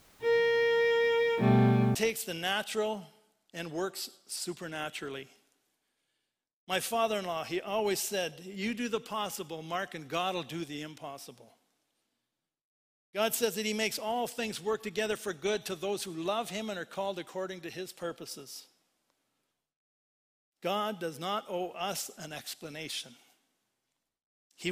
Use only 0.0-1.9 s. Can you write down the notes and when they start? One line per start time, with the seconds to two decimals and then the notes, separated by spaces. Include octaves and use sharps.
0.23 A#4
1.39 B2 G3 A3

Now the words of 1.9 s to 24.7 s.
takes the natural and works supernaturally. My father in law, he always said, You do the possible, Mark, and God will do the impossible. God says that He makes all things work together for good to those who love Him and are called according to His purposes. God does not owe us an explanation. He